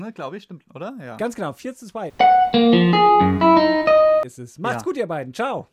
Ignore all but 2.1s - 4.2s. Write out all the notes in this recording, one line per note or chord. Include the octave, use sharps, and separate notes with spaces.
F#5
A#3
F3
G#4
F#2
E4
D#4
D#5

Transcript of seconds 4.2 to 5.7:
ist es. Macht's Ja. gut, ihr beiden. Ciao.